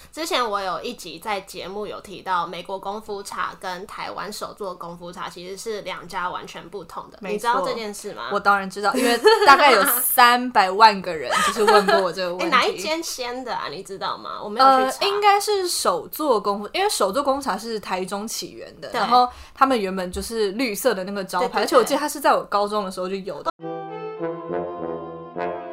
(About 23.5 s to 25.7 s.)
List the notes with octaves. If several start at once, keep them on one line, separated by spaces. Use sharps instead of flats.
E3 G4
A4
E3 F4
F2
E2
F2 E4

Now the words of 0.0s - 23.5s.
之前我有一集在节目有提到，美国功夫茶跟台湾手做功夫茶其实是两家完全不同的。你知道这件事吗？我当然知道，因为大概有三百万个人就是问过我这个问题。欸、哪一间先的啊？你知道吗？我没有去查。呃，应该是手做功夫，因为手做功夫茶是台中起源的，然后他们原本就是绿色的那个招牌，而且我记得他是在我高中的时候就有的。